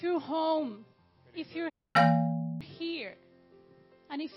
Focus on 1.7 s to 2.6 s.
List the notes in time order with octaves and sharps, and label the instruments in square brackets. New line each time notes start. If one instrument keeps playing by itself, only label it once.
[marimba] E3 A#3 F5 G6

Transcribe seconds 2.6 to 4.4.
here, and if